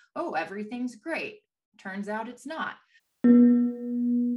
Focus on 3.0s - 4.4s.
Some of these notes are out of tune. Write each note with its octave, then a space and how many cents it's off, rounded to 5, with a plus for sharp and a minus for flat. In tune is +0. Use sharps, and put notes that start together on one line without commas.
B3 -35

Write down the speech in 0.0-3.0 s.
oh, everything's great. Turns out it's not.